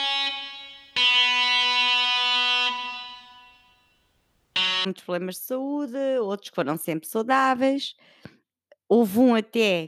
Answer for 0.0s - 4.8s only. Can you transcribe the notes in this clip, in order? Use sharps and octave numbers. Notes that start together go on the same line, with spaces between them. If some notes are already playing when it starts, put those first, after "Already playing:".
Already playing: C#4
B3
F#3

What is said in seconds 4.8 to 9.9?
muitos problemas de saúde, outros que foram sempre saudáveis. Houve um até